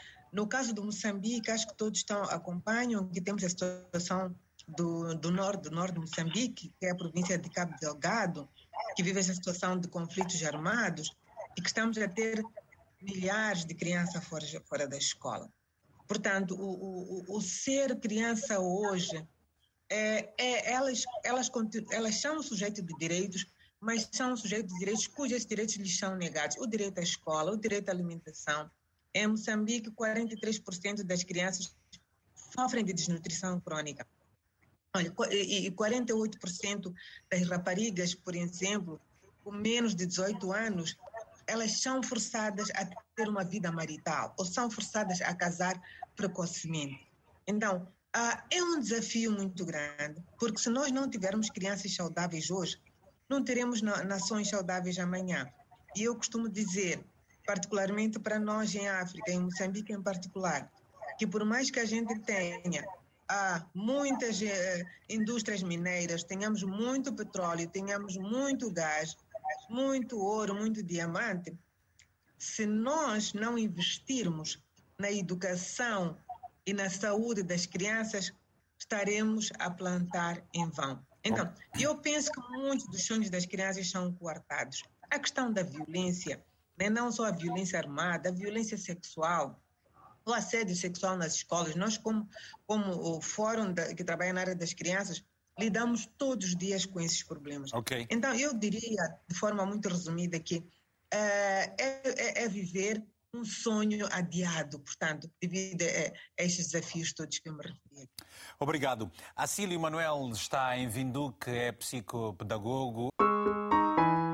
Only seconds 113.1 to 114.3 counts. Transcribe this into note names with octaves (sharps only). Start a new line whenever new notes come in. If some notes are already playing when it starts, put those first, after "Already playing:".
G#3 C#6 E6
G#3
D#4 A#5 C#6
E3 G#5 B5